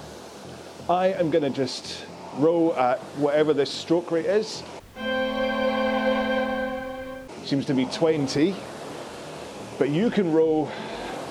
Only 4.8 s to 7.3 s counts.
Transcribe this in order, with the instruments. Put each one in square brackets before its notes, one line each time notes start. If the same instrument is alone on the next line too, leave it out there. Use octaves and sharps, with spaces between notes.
[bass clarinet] A3 [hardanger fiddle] C4 [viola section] C5 C#5 G5